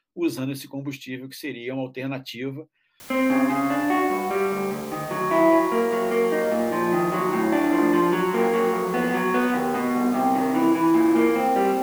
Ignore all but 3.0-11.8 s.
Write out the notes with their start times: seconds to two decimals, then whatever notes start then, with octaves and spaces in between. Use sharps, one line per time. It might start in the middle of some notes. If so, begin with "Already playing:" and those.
3.10 C4
3.30 C#3
3.50 C#3
3.70 D4
3.90 F#4
4.10 G2
4.31 G3
4.51 D2
4.71 D2
4.92 D#3
5.11 F#3
5.31 E4
5.52 F#3
5.72 A#3
5.92 F#3
6.11 A#3
6.32 D#4
6.52 A#2
6.72 F3
6.93 D#3
7.12 F#3
7.33 A2
7.52 D4
7.73 F3
7.93 F3
8.13 F#3
8.34 A#3
8.54 F#3
8.73 F2
8.94 B3
9.14 F#3
9.34 B3
9.54 D#2
9.74 B2
9.94 C2
10.14 C3
10.35 D#3
10.55 E3
10.75 E3
10.94 A#2
11.15 A#3
11.36 C4
11.56 G3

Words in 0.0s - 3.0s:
usando esse combustível que seria uma alternativa